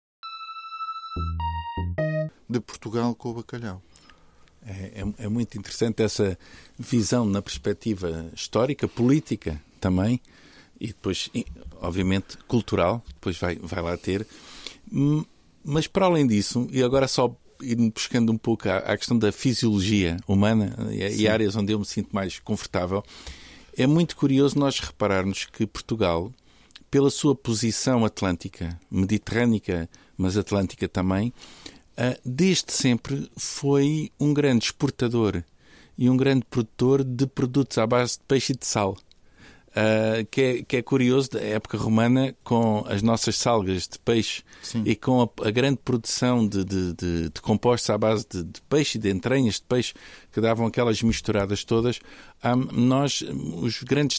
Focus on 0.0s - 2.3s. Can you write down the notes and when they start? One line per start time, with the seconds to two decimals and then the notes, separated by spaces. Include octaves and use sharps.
0.23 E6
1.16 E2
1.40 A#5
1.77 F2
1.98 D#3 D#5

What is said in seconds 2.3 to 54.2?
de Portugal com o bacalhau. É, é, é, muito interessante essa visão na perspectiva histórica, política também, e depois, obviamente, cultural, depois vai, vai lá ter. Mas para além disso, e agora só ir buscando um pouco à, questão da fisiologia humana e, e áreas onde eu me sinto mais confortável, é muito curioso nós repararmos que Portugal, pela sua posição atlântica, mediterrânica, mas atlântica também, ah, desde sempre foi um grande exportador e um grande produtor de produtos à base de peixe e de sal. Uh, que, é, que é curioso da época romana com as nossas salgas de peixe Sim. e com a, a grande produção de, de, de, de compostos à base de, peixe e de entranhas de peixe que davam aquelas misturadas todas. Um, nós, os grandes